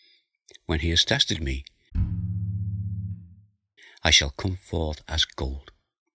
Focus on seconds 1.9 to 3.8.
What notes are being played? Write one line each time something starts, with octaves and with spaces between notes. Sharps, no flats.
F2 G#2